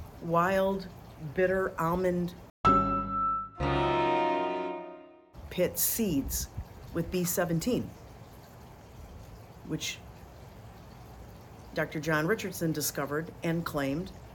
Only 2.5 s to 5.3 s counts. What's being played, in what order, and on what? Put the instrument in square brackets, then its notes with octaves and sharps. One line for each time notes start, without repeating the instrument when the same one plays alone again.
[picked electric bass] G#1 G3 C#4 [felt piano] E6
[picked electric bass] C#2 [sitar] F#2 F3 [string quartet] D#4 F4